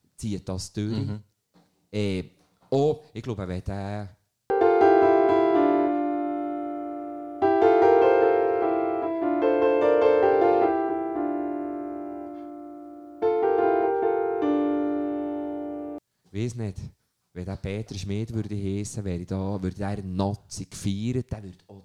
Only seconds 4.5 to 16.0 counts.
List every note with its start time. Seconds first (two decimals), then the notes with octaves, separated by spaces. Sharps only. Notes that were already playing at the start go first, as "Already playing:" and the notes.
Already playing: G4 A4 A#4 C5
4.61 F4 A4
4.81 E4 G4
5.02 E4
5.29 E4
5.54 D4 F4
7.42 E4 G4
7.61 F4 A4
7.82 G4 A#4
8.01 A4 C5
8.21 F4 A4
8.61 E4 G4
9.02 E4
9.21 D4 F4
9.42 A4 C5
9.62 A4 C5
9.81 A#4 D5
10.01 A4 C5
10.22 G4 A#4
10.41 F4 A4
10.61 E4 G4
10.89 E4 G4
11.15 D4 F4
13.22 F4 A4
13.42 G4 A#4
13.58 F4
13.62 E4 G4
13.82 G4 A#4
14.02 F4 A4
14.42 D4